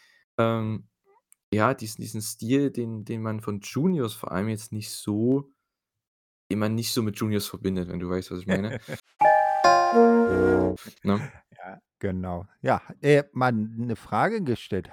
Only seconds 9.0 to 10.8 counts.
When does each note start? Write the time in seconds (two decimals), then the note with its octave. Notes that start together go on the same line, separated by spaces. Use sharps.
9.21 D#5 G5 G#5
9.64 F4 C#5
9.93 A#3 A#4
10.28 B1 F#2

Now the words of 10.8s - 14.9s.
ne? Ja, Genau. Ja, äh, mal 'ne Frage gestellt.